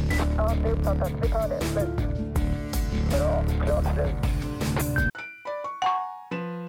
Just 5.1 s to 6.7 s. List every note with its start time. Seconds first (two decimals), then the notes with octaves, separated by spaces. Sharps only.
5.15 F#6 D7
5.45 D5 B5
5.64 C#6
5.82 F#5 G#5 A#5 C#6
6.31 F3 B4 E7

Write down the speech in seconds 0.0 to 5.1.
Ja, det är uppfattat. Vi tar det. Slut. Bra. Klart slut.